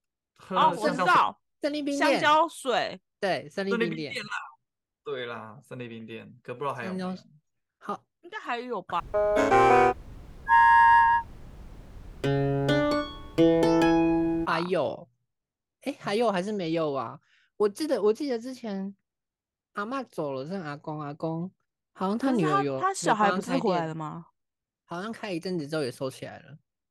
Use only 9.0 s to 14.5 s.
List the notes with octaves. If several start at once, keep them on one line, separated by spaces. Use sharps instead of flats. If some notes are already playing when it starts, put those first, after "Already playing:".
G#3
G#2 A3 C#4
A#2 C4 G4
B3
A#5 C6 G#6
C#3
D4
C#6
E3
A4
G#5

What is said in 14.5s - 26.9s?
还有，哎，还有还是没有啊？我记得，我记得之前阿嬷走了，剩阿公，阿公好像他女儿有有他小孩不是回来了吗？好像开一阵子之后也收起来了。